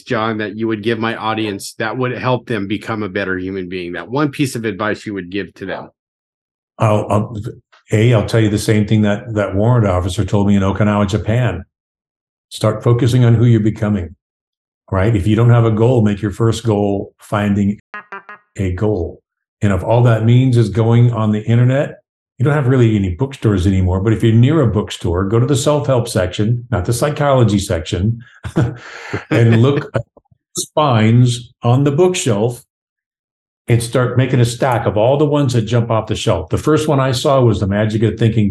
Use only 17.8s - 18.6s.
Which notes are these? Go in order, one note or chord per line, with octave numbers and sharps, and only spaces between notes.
G#3
G3
G#3